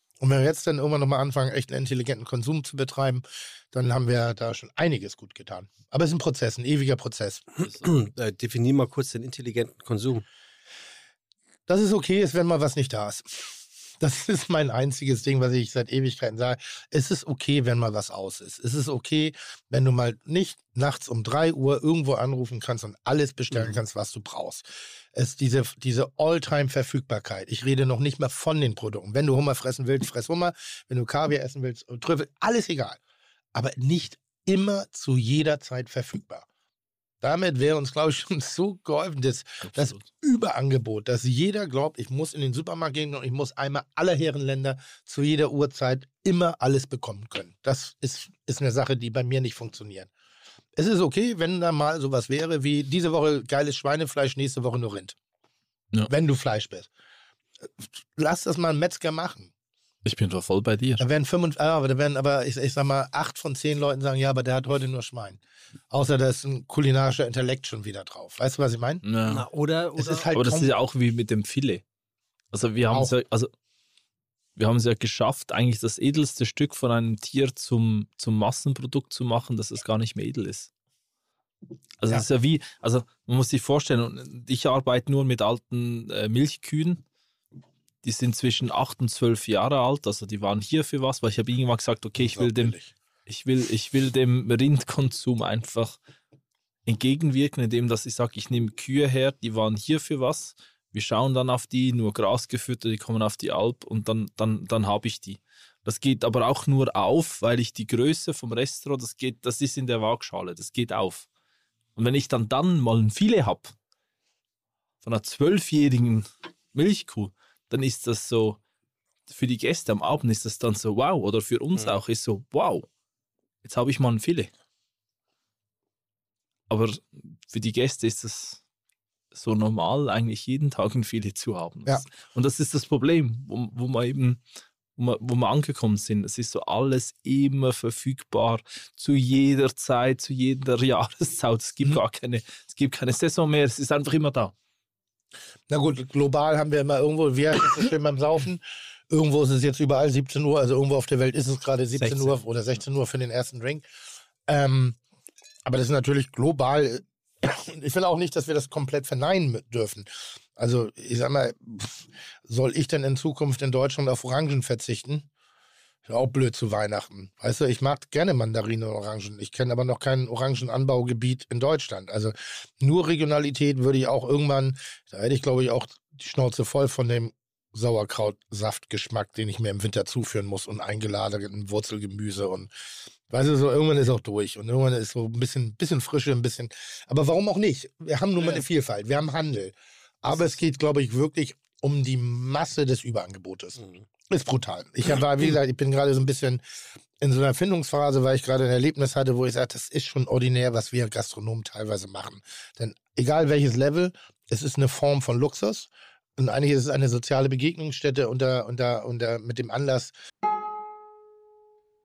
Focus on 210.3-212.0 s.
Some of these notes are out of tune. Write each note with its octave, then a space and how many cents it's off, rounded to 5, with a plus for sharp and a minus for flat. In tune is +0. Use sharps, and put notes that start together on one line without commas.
G#4 +30